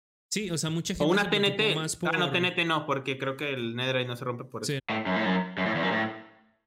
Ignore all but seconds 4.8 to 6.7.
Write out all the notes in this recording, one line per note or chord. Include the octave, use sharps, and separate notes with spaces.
A2
F#2
A2
F#2
F#2
A2
E2
F#2
A2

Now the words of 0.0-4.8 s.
Sí, o sea, mucha gente. O una TNT. más Ah, no, TNT no, porque creo que el Netherite no se rompe por Sí,